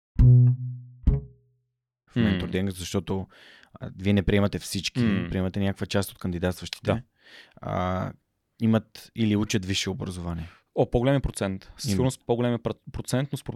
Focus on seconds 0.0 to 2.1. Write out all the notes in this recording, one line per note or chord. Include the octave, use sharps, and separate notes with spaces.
B2
C#3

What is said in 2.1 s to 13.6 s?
в Mentor mm. the Young, защото а, вие не приемате всички, mm. приемате някаква част от кандидатстващите, да. а, имат или учат висше образование? О, по-големи процент. Със сигурност по-големи процент, но според